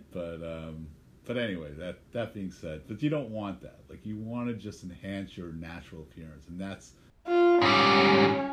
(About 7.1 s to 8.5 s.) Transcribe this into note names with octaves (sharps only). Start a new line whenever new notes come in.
F4
G#2 G3 C#4